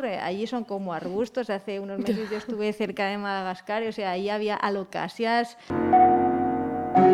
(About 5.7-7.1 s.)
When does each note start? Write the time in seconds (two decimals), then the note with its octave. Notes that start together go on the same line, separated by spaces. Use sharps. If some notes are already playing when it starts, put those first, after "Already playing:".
Already playing: F#1 F2 D#3
5.93 F#5
6.95 C#3 F#3 F#5